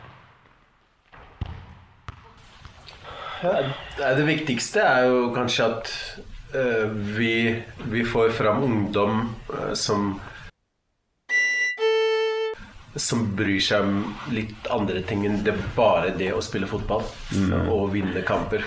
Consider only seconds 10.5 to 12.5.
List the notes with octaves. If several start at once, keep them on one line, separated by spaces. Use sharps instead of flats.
B6 F7
A4